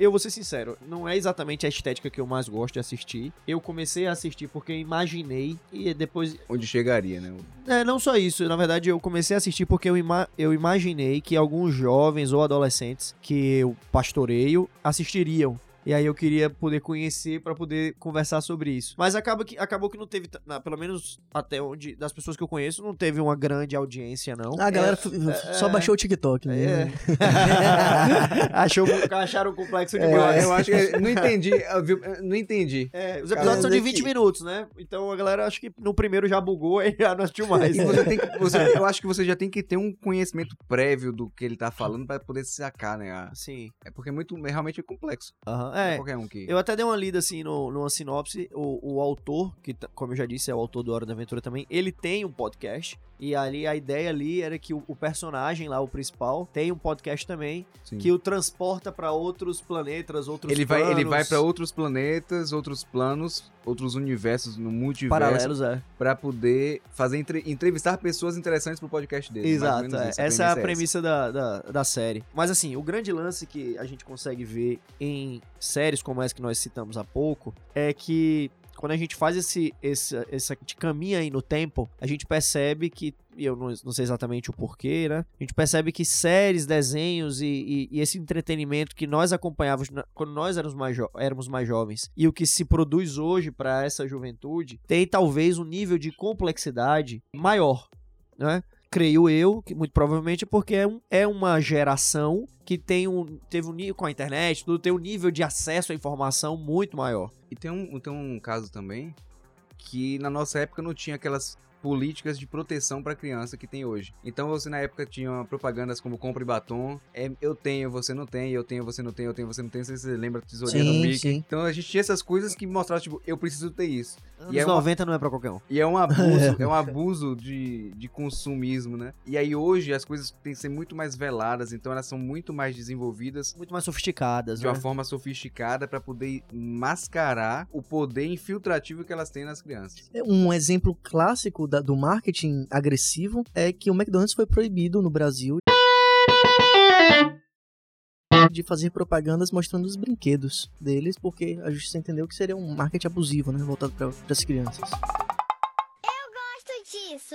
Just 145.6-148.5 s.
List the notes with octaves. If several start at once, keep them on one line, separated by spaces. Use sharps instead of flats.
B4
B4
B4
B4
G4
F#4
E4
D4
E3